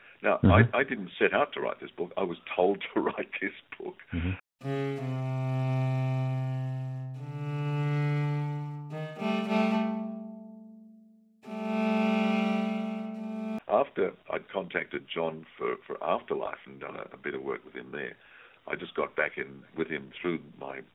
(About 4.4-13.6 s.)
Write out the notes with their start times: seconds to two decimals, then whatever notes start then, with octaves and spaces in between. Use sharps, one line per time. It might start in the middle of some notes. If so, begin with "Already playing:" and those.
4.63 C#3
5.05 C3
7.20 D3
8.91 D#3
9.19 G3 A3
9.48 G3 A3
11.48 G3 A3
13.19 G3 A3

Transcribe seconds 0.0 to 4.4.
Now, mm-hmm. I, I, didn't set out to write this book. I was told to write this book mm-hmm.